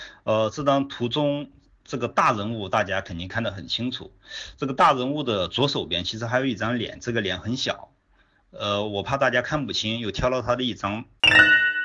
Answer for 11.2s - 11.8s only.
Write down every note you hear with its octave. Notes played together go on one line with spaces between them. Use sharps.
F#6 A6 A#6 E7 F7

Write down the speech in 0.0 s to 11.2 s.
呃，这张图中这个大人物，大家肯定看得很清楚。这个大人物的左手边其实还有一张脸，这个脸很小。呃，我怕大家看不清，又挑了他的一张